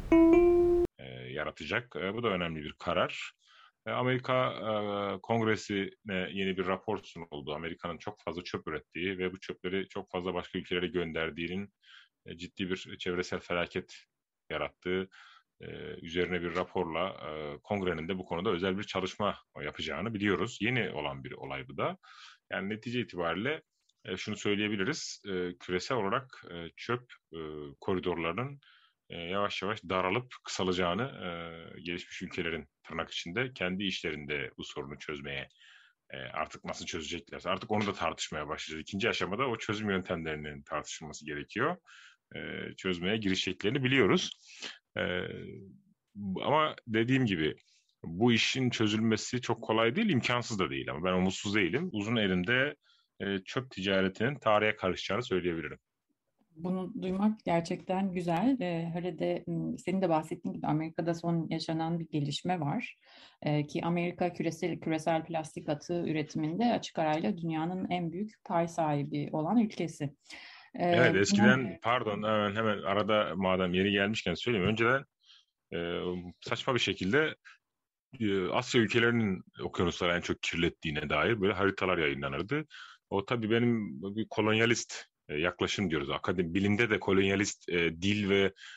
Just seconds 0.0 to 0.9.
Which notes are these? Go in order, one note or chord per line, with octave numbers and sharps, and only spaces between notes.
E4
F4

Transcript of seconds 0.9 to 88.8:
yaratacak. Bu da önemli bir karar. Amerika Kongresi'ne yeni bir rapor sunuldu. Amerika'nın çok fazla çöp ürettiği ve bu çöpleri çok fazla başka ülkelere gönderdiğinin ciddi bir çevresel felaket yarattığı üzerine bir raporla kongrenin de bu konuda özel bir çalışma yapacağını biliyoruz. Yeni olan bir olay bu da. Yani netice itibariyle şunu söyleyebiliriz. Küresel olarak çöp koridorlarının yavaş yavaş daralıp kısalacağını gelişmiş ülkelerin tırnak içinde kendi işlerinde bu sorunu çözmeye artık nasıl çözeceklerse artık onu da tartışmaya başlayacağız. İkinci aşamada o çözüm yöntemlerinin tartışılması gerekiyor. Çözmeye girişeceklerini biliyoruz. Ama dediğim gibi bu işin çözülmesi çok kolay değil, imkansız da değil ama ben umutsuz değilim. Uzun elimde çöp ticaretinin tarihe karışacağını söyleyebilirim. Bunu duymak gerçekten güzel. Ee, hele de senin de bahsettiğin gibi Amerika'da son yaşanan bir gelişme var. Ee, ki Amerika küresel küresel plastik atığı üretiminde açık arayla dünyanın en büyük pay sahibi olan ülkesi. Ee, evet eskiden bunu... pardon hemen hemen arada madem yeri gelmişken söyleyeyim. Önceden e, saçma bir şekilde e, Asya ülkelerinin okyanusları en çok kirlettiğine dair böyle haritalar yayınlanırdı. O tabii benim bir kolonyalist e, yaklaşım diyoruz. Akademi bilimde de kolonyalist e, dil ve